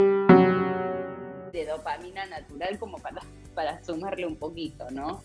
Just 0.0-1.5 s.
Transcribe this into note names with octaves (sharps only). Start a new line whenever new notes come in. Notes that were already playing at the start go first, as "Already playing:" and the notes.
Already playing: G3
F#3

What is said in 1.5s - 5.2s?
de dopamina natural como para, para sumarle un poquito, ¿no?